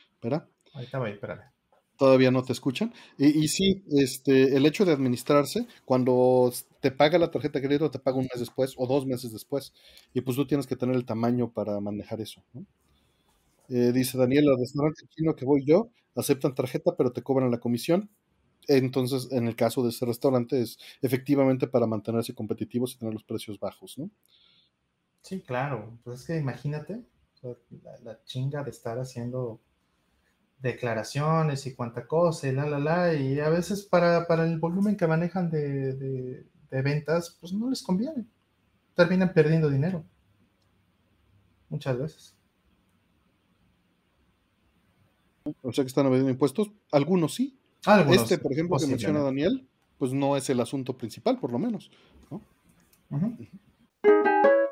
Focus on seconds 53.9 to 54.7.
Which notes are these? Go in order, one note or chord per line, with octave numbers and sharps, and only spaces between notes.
D#4 G#4
D#4 G4 G#5
E4 B4 C#5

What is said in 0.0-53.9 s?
¿Espera? Ahorita voy, espérame todavía no te escuchan. Y, sí, este, el hecho de administrarse, cuando te paga la tarjeta de crédito, te paga un mes después o dos meses después. Y pues tú tienes que tener el tamaño para manejar eso. Eh, dice Daniel, el restaurante chino que voy yo, aceptan tarjeta, pero te cobran la comisión. Entonces, en el caso de ese restaurante, es efectivamente para mantenerse competitivos y tener los precios bajos, ¿no? Sí, claro. Pues es que imagínate la chinga de estar haciendo declaraciones y cuánta cosa y la, la, la, y a veces para, el volumen que manejan de, ventas, pues no les conviene. Terminan perdiendo dinero. Muchas veces. O sea que están evadiendo impuestos. Algunos sí. este, por ejemplo, que menciona Daniel, pues no es el asunto principal, por lo menos. ¿no?